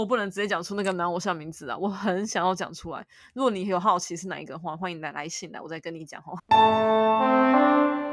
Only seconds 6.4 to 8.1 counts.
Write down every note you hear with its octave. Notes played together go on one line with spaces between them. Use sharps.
A3 A5
C4
D4